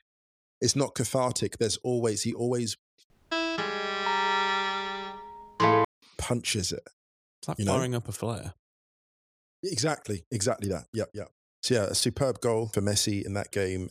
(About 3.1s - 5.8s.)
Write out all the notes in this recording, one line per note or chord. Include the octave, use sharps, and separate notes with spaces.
E4
G3 G#3
A#5
A2 G#3 A3 F5 B5 C6